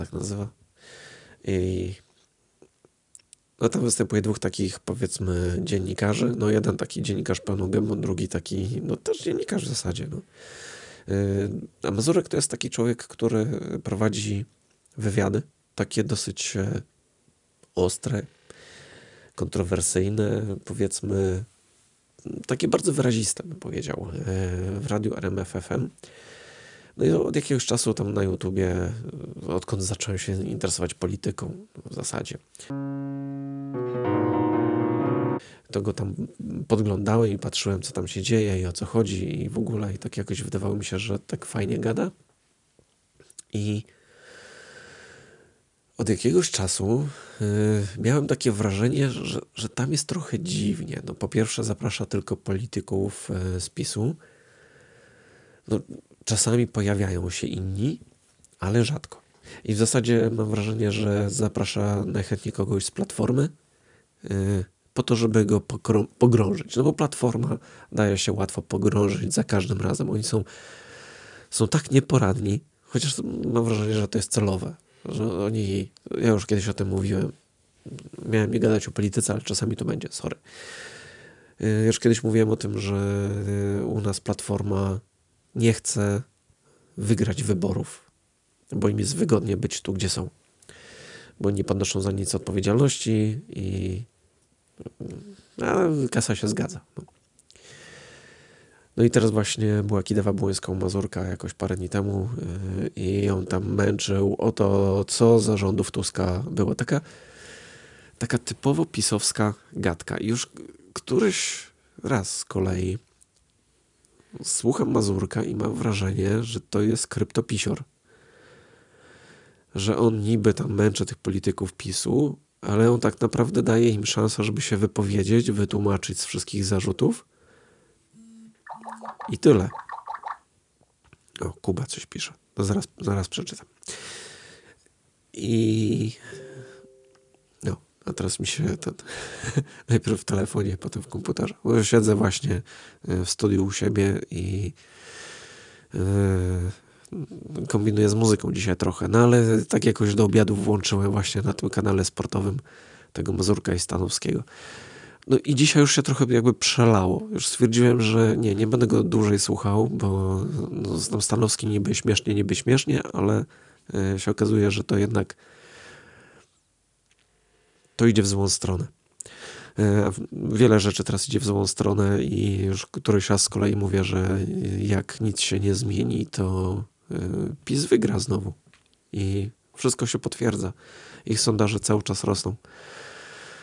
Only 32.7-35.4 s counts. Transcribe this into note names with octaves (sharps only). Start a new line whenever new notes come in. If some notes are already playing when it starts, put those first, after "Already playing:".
Already playing: C#3
B2
B2
G#2
A#2
G#2
A#2
B2
C#3
B2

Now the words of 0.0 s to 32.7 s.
tak nazywa. I no tam występuje dwóch takich, powiedzmy, dziennikarzy. No jeden taki dziennikarz pełną gębą, drugi taki, no też dziennikarz w zasadzie. No. Y, a Mazurek to jest taki człowiek, który prowadzi wywiady, takie dosyć e, ostre, kontrowersyjne, powiedzmy, takie bardzo wyraziste, bym powiedział, e, w radiu RMFFM. No i od jakiegoś czasu tam na YouTubie, odkąd zacząłem się interesować polityką w zasadzie,